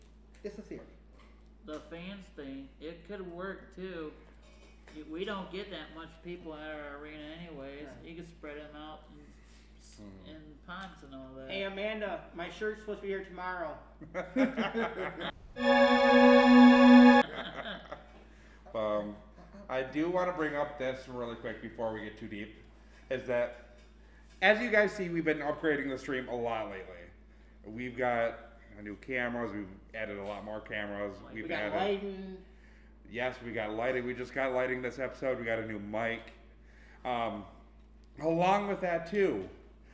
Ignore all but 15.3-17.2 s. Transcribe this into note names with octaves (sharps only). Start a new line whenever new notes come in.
B3 C#5 G#5 A6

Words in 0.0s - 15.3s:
It's a theory. The fans thing, it could work too. We don't get that much people at our arena anyways. Right. You could spread them out in, s- Mhm. in ponds and all that. Hey Amanda, my shirt's supposed to be here tomorrow.